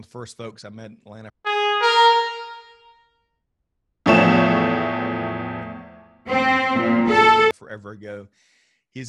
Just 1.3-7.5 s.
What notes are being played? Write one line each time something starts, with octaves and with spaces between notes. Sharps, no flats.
G#4
A#4
E2 A2 F3 A3 C#5 E7
C4
A#2
A4